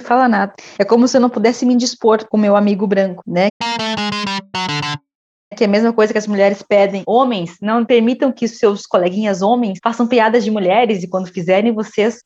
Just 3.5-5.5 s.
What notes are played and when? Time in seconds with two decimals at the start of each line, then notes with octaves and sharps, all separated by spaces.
3.61 A#3
3.79 A3
3.98 G#3
4.12 G#3
4.27 G3
4.55 F#3
4.69 D3
4.82 D3